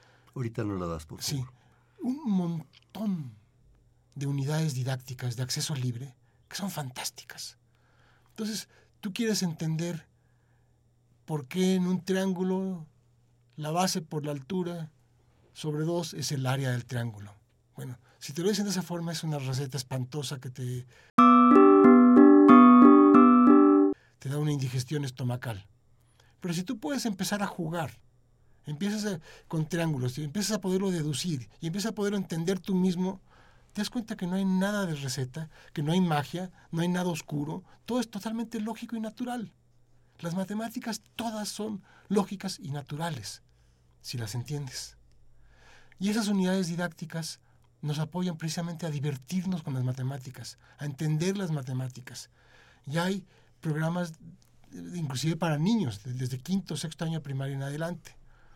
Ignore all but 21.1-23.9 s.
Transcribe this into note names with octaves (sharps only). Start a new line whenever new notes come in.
B3 D6 E6
D4 G4
B3
D4 G4
B3 C#6 D#6
D4 G4
B3 D6 E6
D4 G4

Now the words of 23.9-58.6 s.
te da una indigestión estomacal. Pero si tú puedes empezar a jugar, empiezas con triángulos, empiezas a poderlo deducir y empiezas a poderlo entender tú mismo, te das cuenta que no hay nada de receta, que no hay magia, no hay nada oscuro, todo es totalmente lógico y natural. Las matemáticas todas son lógicas y naturales, si las entiendes. Y esas unidades didácticas nos apoyan precisamente a divertirnos con las matemáticas, a entender las matemáticas. Y hay programas inclusive para niños, desde quinto, sexto año primaria en adelante.